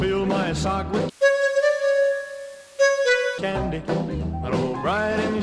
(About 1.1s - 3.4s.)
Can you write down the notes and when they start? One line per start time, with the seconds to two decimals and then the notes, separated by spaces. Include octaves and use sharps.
1.21 C#5
1.41 C#5
1.55 C#5
1.62 D5
1.80 C#5
2.79 C#5
3.05 B4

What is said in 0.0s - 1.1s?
fill my sock with